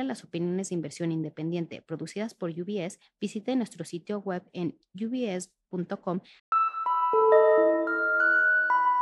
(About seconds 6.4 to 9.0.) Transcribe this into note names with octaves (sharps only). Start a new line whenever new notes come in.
E6
B5
A4
D#5
E4
F6
F#6
B5